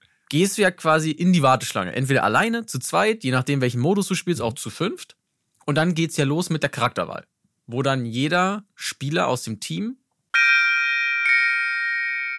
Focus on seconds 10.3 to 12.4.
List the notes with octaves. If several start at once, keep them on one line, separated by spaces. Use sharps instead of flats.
F6 G6 A#6 D7 D#7
A#6 C#7